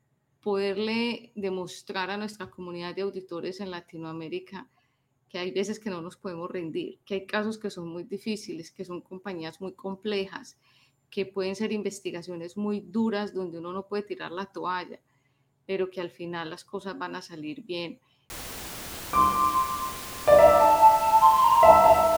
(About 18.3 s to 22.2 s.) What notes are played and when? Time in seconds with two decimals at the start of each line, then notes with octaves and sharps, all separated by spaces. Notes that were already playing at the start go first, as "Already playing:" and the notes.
19.13 C6 D6
20.28 D5
20.38 E5 A#5
20.59 A5
20.80 A5
21.00 A5
21.21 C6
21.36 C6
21.42 A#5
21.53 A#5
21.63 E5 A5
21.84 E5 A#5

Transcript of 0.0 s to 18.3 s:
poderle demostrar a nuestra comunidad de auditores en Latinoamérica que hay veces que no nos podemos rendir, que hay casos que son muy difíciles, que son compañías muy complejas, que pueden ser investigaciones muy duras donde uno no puede tirar la toalla, pero que al final las cosas van a salir bien